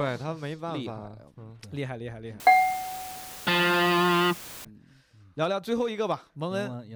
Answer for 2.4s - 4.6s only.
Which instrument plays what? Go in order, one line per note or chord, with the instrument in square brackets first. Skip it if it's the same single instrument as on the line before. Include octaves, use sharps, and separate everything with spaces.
[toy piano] F#5
[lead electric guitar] F3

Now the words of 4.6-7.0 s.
嗯聊聊最后一个吧，蒙恩